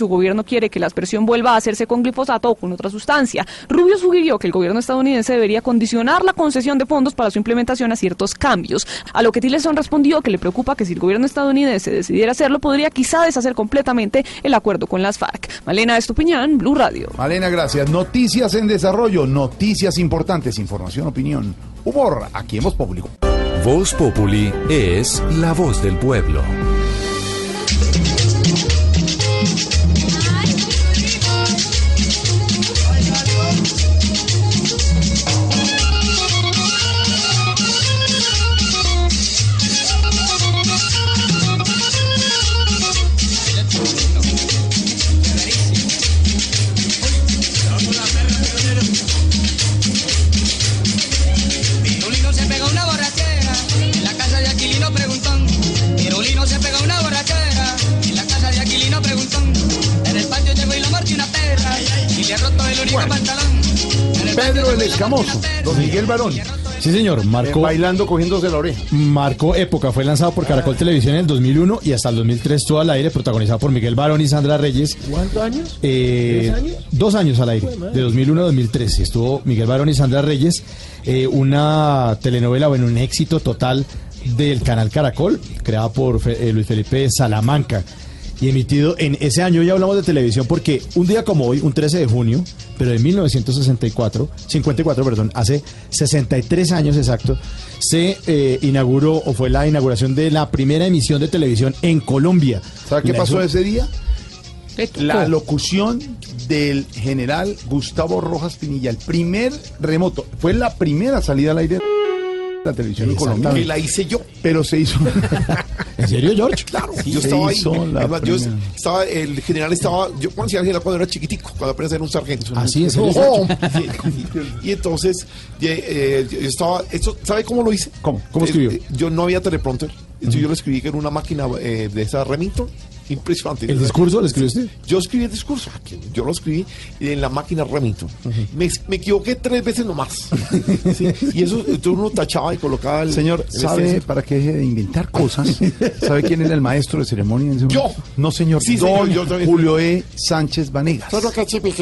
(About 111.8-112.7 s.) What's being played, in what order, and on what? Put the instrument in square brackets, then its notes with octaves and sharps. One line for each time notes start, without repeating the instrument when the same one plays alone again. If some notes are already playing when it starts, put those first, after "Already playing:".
Already playing: [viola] G#4
F#4